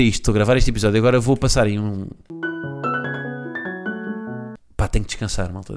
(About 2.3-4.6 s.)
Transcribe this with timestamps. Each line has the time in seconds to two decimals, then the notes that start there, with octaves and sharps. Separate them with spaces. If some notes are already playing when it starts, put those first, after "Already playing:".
Already playing: E3
2.43 E4 F#6
2.63 C#3
2.84 B3 E6
2.94 F#6
3.04 C#3 G#6
3.14 G#6
3.25 B3
3.45 E4
3.55 A6
3.65 F#3 G#6
3.86 A3 F#6
4.07 A3
4.27 B2